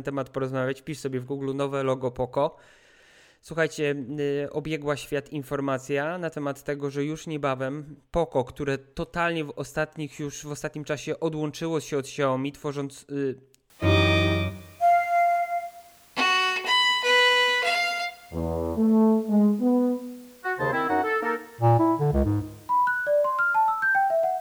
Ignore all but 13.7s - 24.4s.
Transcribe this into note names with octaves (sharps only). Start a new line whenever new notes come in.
F#2 E3 D#4 G4 D#5 D6
F5
F#4
B5
B4
F5
E2
A3
G#3
B3
F#4
D#2 C#3 C5 A5
D#3 C4 E4
F#2 D#4 F#4 F#5
A4
A#3 D#4 A4 A#4
A#2
E4
D3
C#2
G#2
B5
F#6
D5
C6
F6
A5
E6
G6
G5
E5
F#5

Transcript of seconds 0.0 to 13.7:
temat porozmawiać. Pisz sobie w Google nowe logo Poco. Słuchajcie, yy, obiegła świat informacja na temat tego, że już niebawem Poco, które totalnie w ostatnich już w ostatnim czasie odłączyło się od Xiaomi, tworząc yy,